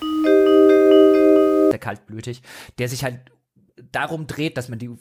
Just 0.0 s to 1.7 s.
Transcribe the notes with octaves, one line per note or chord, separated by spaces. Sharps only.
D#4
G4 C5 D#5
D#4
G4 C5 D#5
D#4
G4 C5 D#5
D#4